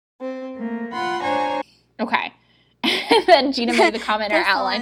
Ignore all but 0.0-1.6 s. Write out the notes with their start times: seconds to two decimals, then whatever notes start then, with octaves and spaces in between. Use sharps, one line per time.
0.19 C4
0.55 A3 A#3
0.92 F4 F#5 B5 C6
1.22 D4 C5 C#5 G#5 A#5